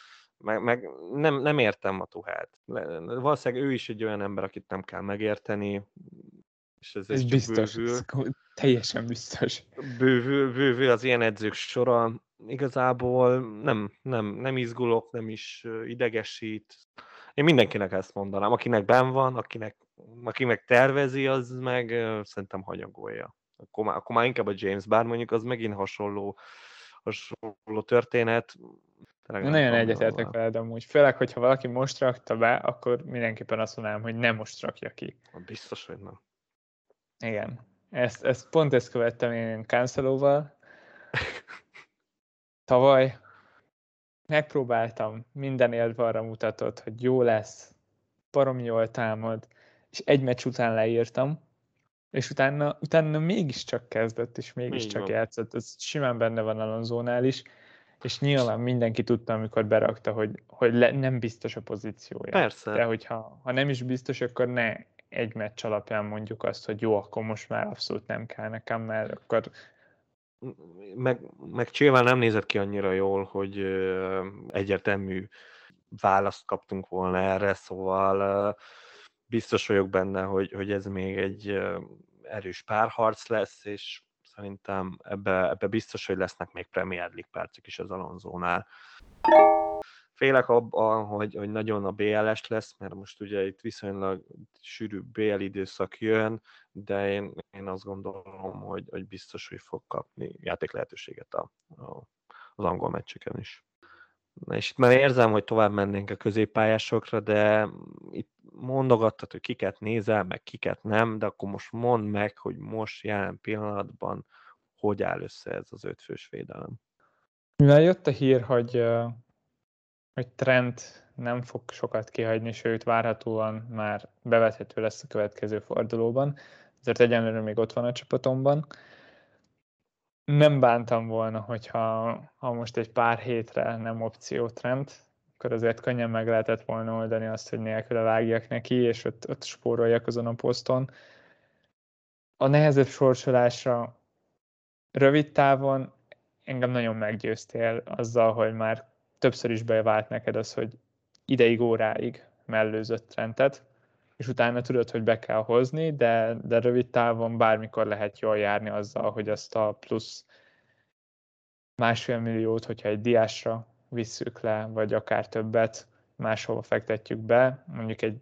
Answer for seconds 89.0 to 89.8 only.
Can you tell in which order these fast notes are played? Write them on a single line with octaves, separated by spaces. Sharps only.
A5 E4 D#5 G5 G#4